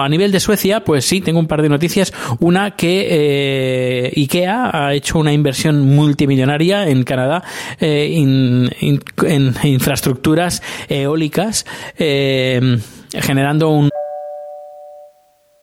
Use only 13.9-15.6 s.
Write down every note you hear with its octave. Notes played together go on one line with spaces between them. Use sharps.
D5 F#5